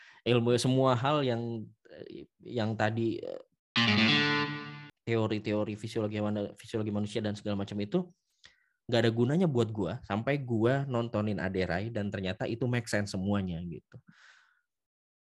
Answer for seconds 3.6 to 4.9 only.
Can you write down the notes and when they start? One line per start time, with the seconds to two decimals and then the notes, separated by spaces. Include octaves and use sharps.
3.77 A#2
3.87 G#2
3.98 A2
4.08 D3